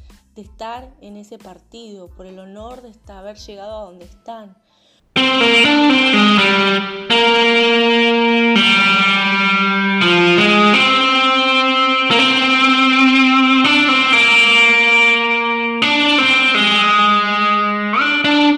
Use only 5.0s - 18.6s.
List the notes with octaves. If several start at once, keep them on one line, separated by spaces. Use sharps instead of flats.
C4
A#3
D4
C4
G#3
G3
A#3
G3
F3
G#3
C4
A#3
C4
D4
C4
A#3
D4
C4
G#3
D4
D4